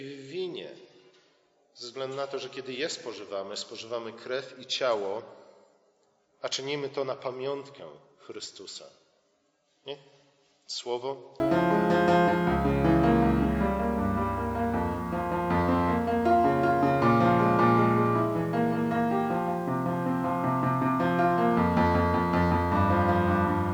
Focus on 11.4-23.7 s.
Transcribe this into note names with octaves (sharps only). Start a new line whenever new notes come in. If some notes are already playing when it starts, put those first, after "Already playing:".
Already playing: C#3 E4
F3
G#3
F3
F3
F3
C#2
C#3
E3
A#3
C#2
C#3
G3
A#3
G2
G3
A#3
A#3
F2
F2
F3
F3
F2
C4
A#3
A#3
F4
C#3
F4
C#3
A#2
F3
G#3
A#2
G#3
G#3
E4
E3
A#3
A#3
A#3
G4
F3
F3
C3
F3
C4
F3
C3
C3
C3
F3
F4
A#3
F2
F2
F2
F2
F2
F2
G2
F3
F3
G2
G2